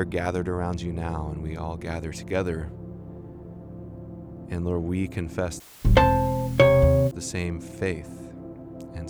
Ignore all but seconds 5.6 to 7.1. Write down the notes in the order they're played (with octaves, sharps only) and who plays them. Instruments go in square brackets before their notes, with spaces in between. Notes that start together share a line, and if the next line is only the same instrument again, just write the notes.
[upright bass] D1 A1
[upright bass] E1 C4 [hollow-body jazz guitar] C5 A5
[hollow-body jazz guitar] C3 C#5
[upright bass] D#2